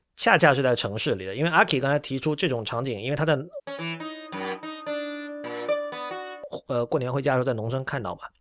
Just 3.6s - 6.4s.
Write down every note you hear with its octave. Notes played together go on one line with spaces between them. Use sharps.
C#4
E3
D#4
F#2
D#4
D4
A#2
D5
B3
F#4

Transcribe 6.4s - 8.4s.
呃过年回家的时候在农村看到嘛，